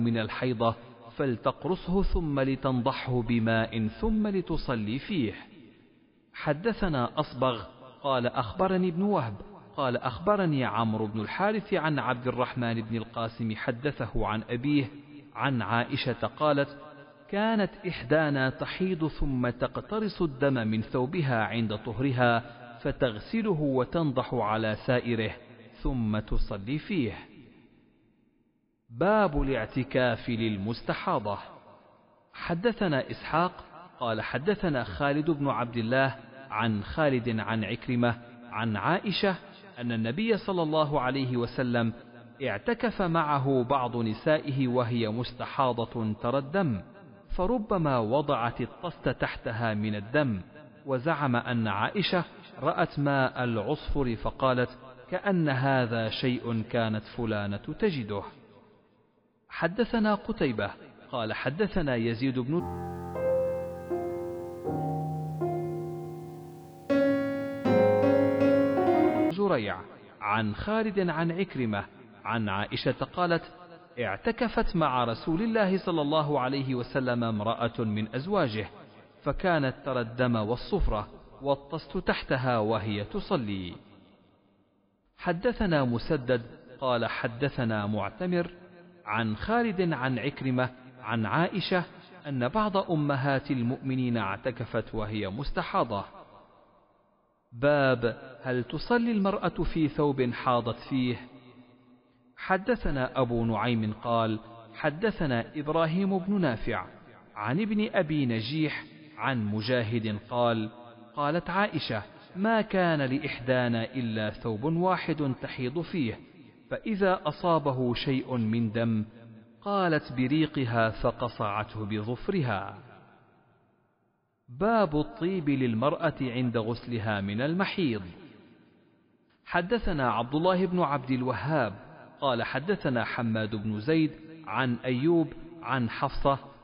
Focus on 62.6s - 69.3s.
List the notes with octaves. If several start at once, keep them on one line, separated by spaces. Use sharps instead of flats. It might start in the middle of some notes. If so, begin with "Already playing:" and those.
Already playing: F2 C3 F3
C5
F4
F#2 D#3 F#3
F4
C#4
G#2 F#3 C4
C#4
C#4
F#4
F4
D#4
F4
D#4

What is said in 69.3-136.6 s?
زريع عن خالد عن عكرمة عن عائشة قالت اعتكفت مع رسول الله صلى الله عليه وسلم امرأة من أزواجه فكانت ترى الدم والصفرة واطست تحتها وهي تصلي. حدثنا مسدد قال حدثنا معتمر عن خالد عن عكرمة عن عائشة أن بعض أمهات المؤمنين اعتكفت وهي مستحاضة. باب هل تصلي المرأة في ثوب حاضت فيه؟ حدثنا أبو نعيم قال حدثنا إبراهيم بن نافع عن ابن أبي نجيح عن مجاهد قال قالت عائشة ما كان لإحدانا إلا ثوب واحد تحيض فيه فإذا أصابه شيء من دم قالت بريقها فقصعته بظفرها. باب الطيب للمرأة عند غسلها من المحيض. حدثنا عبد الله بن عبد الوهاب قال حدثنا حماد بن زيد عن أيوب عن حفصة